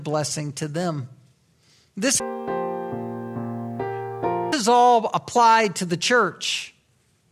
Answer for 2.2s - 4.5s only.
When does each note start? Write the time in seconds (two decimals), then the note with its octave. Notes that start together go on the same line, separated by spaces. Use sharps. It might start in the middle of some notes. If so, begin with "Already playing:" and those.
Already playing: A#3 G4 C5
2.47 F3 G4 C5
2.92 A#2 G4
3.36 A#2
3.79 A#3 G4
4.23 F3 F4 A#4